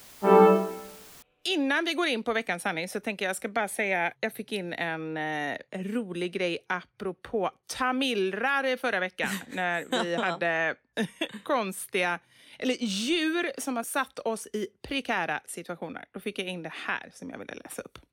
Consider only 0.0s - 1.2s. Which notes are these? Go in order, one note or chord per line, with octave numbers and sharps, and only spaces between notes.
F#3 G3 C4 E4 A4